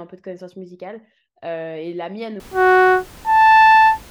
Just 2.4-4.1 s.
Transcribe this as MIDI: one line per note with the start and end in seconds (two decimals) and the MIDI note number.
2.54 2.99 66
3.27 3.93 81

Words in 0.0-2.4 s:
ont un peu de connaissances musicales. Euh, et la mienne,